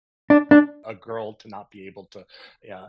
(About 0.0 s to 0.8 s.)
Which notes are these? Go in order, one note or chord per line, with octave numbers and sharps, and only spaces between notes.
D4
D4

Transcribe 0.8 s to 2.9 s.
a, girl, to not be able to uh,